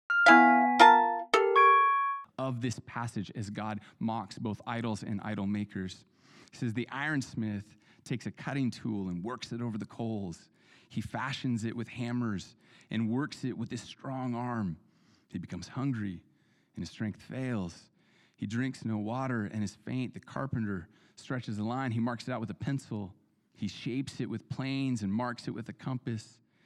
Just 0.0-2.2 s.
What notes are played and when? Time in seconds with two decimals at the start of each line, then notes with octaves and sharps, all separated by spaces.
0.10 F6
0.26 B3 E4 F5 G#5 B6
0.79 F4 A#4 A5
1.34 G4 A4 A#4
1.56 C#6 G#6 D7